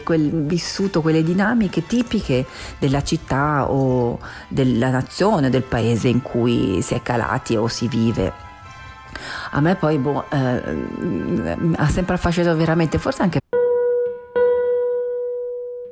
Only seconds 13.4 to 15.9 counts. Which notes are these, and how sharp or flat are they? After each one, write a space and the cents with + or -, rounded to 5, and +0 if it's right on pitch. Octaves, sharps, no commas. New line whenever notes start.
B4 -30
B4 -20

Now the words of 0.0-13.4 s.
quel vissuto, quelle dinamiche tipiche della città o della nazione, del paese in cui si è calati o si vive. A me poi boh, eh, ha sempre affascinato veramente, forse anche